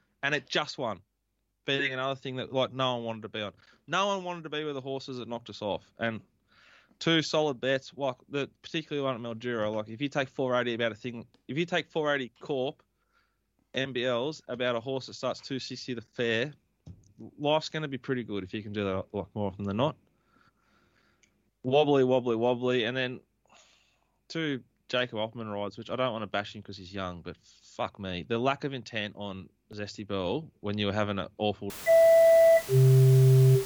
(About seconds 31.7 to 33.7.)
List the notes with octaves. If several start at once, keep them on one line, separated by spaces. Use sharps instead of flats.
E5
C3